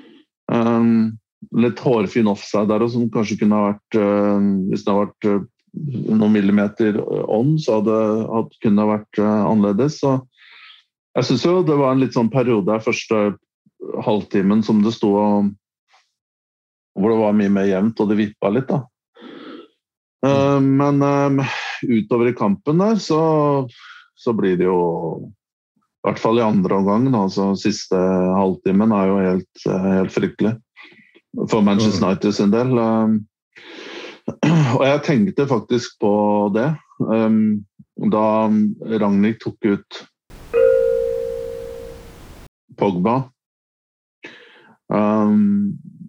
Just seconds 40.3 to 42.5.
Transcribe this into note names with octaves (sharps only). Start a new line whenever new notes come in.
A#4 C5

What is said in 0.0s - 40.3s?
Um, litt hårfin offside der som kanskje kunne ha vært uh, Hvis det hadde vært uh, noen millimeter on, så hadde det kunne ha vært uh, annerledes. Så jeg syns jo det var en litt sånn periode der første halvtimen som det sto og hvor det var mye mer jevnt og det vippa litt. da. Uh, men uh, utover i kampen der så, så, blir det jo I hvert fall i andre omgang, altså siste halvtimen, er jo helt, uh, helt fryktelig. For Manchester United sin del. og jeg tenkte faktisk på det da Ragnhild tok ut